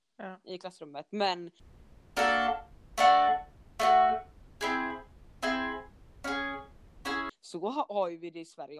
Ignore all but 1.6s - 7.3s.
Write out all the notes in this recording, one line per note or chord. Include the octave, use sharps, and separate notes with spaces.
A#3 D4 F#4 A4
A3 D4 F#4
A3 D4 F#4
C4 E4 G#4
C4 E4 G#4
C#4 E4 G#4
C#4 E4 G#4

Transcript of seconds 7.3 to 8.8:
så ha, har ju vi det i Sverige